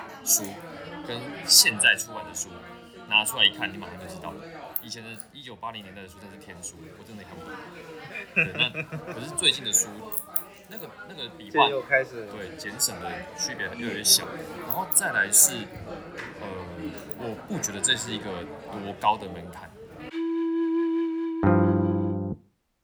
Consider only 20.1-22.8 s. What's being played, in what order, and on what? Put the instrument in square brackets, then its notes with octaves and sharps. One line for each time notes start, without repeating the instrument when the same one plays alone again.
[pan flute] E4
[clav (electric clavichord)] G2 F3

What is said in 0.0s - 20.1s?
书，跟现在出版的书。拿出来一看，你马上就知道了。以前的一九八零年代的书真是天书，我真的看不懂。对，那可是最近的书，那个那个笔画又开始对减省的区别越来越小。然后再来是，呃，我不觉得这是一个多高的门槛，